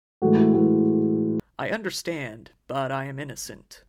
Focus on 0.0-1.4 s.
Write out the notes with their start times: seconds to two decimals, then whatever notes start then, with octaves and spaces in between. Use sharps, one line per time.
0.22 A2 E3 G#3 F#4
0.37 E4
0.53 A2 E3 G#3 F#4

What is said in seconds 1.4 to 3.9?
I understand, but I am innocent.